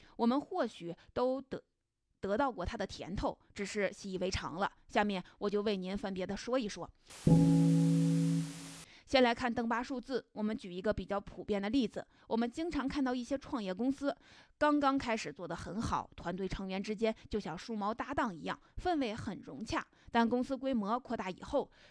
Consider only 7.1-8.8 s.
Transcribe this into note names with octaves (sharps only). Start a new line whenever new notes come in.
E3 C#4